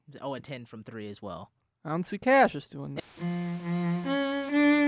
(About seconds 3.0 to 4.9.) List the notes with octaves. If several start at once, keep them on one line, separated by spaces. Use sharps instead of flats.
F3
F3
C#4
D4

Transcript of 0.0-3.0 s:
Oh, and 10 from three as well. I don't see Cassius doing that.